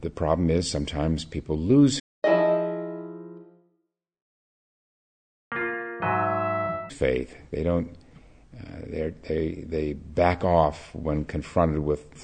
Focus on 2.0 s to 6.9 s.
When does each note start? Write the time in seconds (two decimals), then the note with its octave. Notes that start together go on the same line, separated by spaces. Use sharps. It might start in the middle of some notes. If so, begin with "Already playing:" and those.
2.24 F3 E4 G#4 D#5
5.52 A#3 F4
6.02 G#2 F#3 D#5 E5